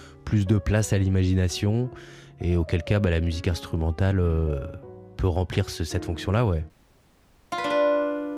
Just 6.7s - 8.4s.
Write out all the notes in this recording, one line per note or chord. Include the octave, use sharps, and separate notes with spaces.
F4
B4
D4
B4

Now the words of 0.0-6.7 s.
plus de place à l'imagination. Et auquel cas bah, la musique instrumentale euh, peut remplir ce, cette fonction là ouais